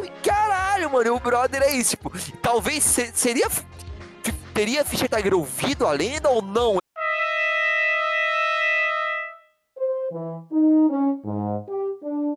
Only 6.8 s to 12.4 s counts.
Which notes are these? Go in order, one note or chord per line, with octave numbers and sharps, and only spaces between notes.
D#5 E5
C5
E3
D#4
C#4
G#2
G4
D4